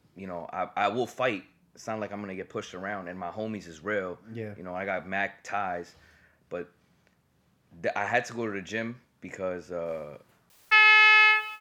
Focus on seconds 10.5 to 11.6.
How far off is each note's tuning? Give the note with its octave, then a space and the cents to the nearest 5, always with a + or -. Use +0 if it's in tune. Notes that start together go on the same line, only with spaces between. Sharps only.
A4 -40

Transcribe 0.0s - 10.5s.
you know, I, I will fight. It's not like I'm gonna get pushed around, and my homies is real. Yeah. You know, I got Mac ties, but th- I had to go to the gym because, uh,